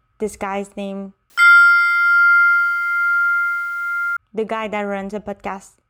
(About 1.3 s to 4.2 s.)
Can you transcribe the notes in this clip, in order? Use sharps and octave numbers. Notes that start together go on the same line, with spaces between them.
F6 C7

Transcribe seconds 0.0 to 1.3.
this guy's name,